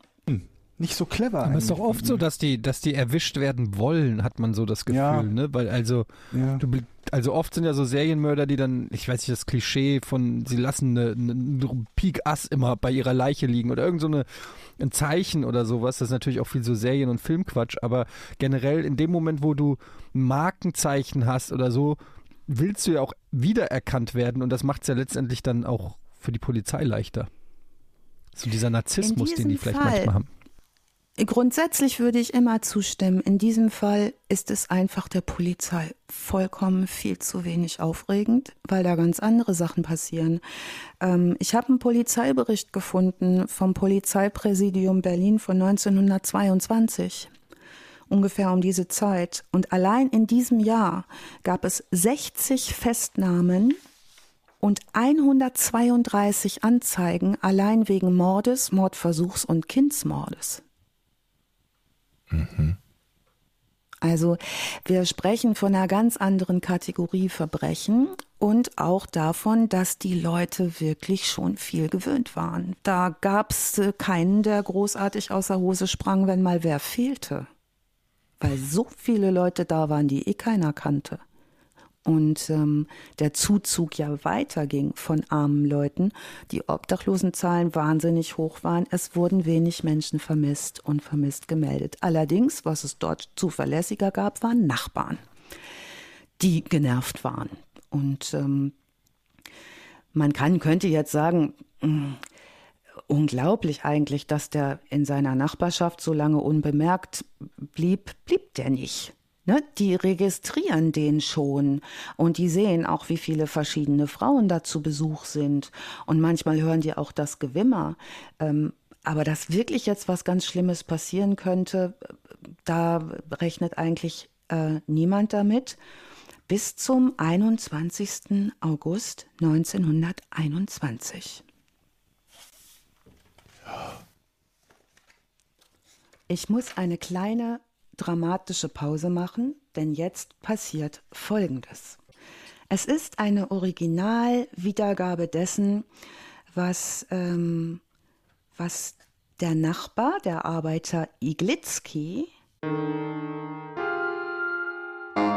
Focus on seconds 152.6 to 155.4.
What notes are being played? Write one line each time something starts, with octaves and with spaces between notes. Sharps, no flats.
D#3 D4 A4
F4 G4 G#4 F6
G#2 F5 C7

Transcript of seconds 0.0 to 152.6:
Nicht so clever. Aber es ist doch oft so, dass die, dass die erwischt werden wollen, hat man so das Gefühl, ja. ne? Weil also, ja. du, also oft sind ja so Serienmörder, die dann, ich weiß nicht, das Klischee von, sie lassen eine, eine Pik Ass immer bei ihrer Leiche liegen oder irgend so eine, ein Zeichen oder sowas. Das ist natürlich auch viel so Serien- und Filmquatsch, aber generell in dem Moment, wo du ein Markenzeichen hast oder so, willst du ja auch wiedererkannt werden und das macht es ja letztendlich dann auch für die Polizei leichter. So dieser Narzissmus, den die vielleicht Fall, manchmal haben. Grundsätzlich würde ich immer zustimmen. In diesem Fall ist es einfach der Polizei vollkommen viel zu wenig aufregend, weil da ganz andere Sachen passieren. Ähm, ich habe einen Polizeibericht gefunden vom Polizeipräsidium Berlin von 1922 ungefähr um diese Zeit. Und allein in diesem Jahr gab es 60 Festnahmen und 132 Anzeigen allein wegen Mordes, Mordversuchs und Kindsmordes. Also wir sprechen von einer ganz anderen Kategorie Verbrechen und auch davon, dass die Leute wirklich schon viel gewöhnt waren. Da gab es äh, keinen, der großartig aus der Hose sprang, wenn mal wer fehlte. Weil so viele Leute da waren, die eh keiner kannte und ähm, der Zuzug ja weiterging von armen Leuten, die Obdachlosenzahlen wahnsinnig hoch waren. Es wurden wenig Menschen vermisst und vermisst gemeldet. Allerdings, was es dort zuverlässiger gab, waren Nachbarn, die genervt waren. Und ähm, man kann, könnte jetzt sagen, mh, hm, unglaublich eigentlich, dass der in seiner Nachbarschaft so lange unbemerkt blieb, blieb der nicht. Ne, die registrieren den schon und die sehen auch, wie viele verschiedene Frauen da zu Besuch sind. Und manchmal hören die auch das Gewimmer. Ähm, aber dass wirklich jetzt was ganz Schlimmes passieren könnte, da rechnet eigentlich äh, niemand damit. Bis zum 21. August 1921. Ich muss eine kleine dramatische Pause machen, denn jetzt passiert Folgendes. Es ist eine Originalwiedergabe dessen, was, ähm, was der Nachbar, der Arbeiter Iglitzki,